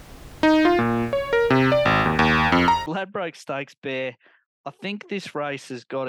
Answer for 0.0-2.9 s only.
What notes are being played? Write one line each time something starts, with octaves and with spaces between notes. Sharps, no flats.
D#4
F4
A#2
C#5
A#4
C3
D5
G#1
D#2
D#2
F2
A#5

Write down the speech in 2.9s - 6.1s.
Ladbroke Stakes Bear. I think this race has got